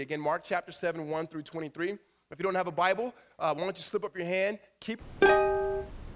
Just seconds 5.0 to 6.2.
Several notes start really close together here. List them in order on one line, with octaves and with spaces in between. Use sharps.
G4 G#5 D#5